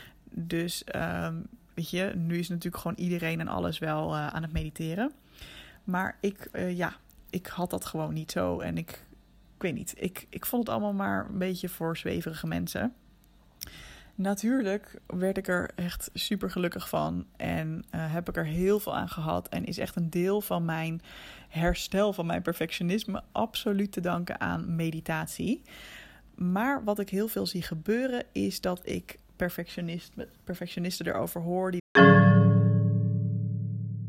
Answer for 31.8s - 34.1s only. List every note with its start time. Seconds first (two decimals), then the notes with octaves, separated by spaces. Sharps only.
31.95 A2 D3 F3 F#3 C#4 G#4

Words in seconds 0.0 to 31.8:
Dus um, weet je, nu is natuurlijk gewoon iedereen en alles wel uh, aan het mediteren. Maar ik, uh, ja, ik had dat gewoon niet zo. En ik, ik weet niet, ik, ik vond het allemaal maar een beetje voor zweverige mensen. Natuurlijk werd ik er echt super gelukkig van en uh, heb ik er heel veel aan gehad. En is echt een deel van mijn herstel, van mijn perfectionisme, absoluut te danken aan meditatie. Maar wat ik heel veel zie gebeuren, is dat ik perfectionist, perfectionisten erover hoor die